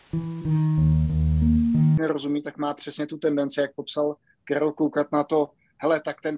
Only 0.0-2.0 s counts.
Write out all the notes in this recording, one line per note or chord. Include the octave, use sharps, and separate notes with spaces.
E3
D#3
D#2
D#2
A#3
D#3